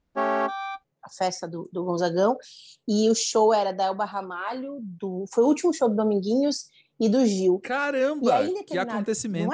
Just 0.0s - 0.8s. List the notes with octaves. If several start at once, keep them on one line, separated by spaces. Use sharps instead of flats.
A3 C#4 G4 C#5
G5 D6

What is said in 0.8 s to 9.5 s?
a festa do, do Gonzagão, e o show era da Elba Ramalho, do, foi o último show do Dominguinhos e do Gil. Caramba, aí, que acontecimento.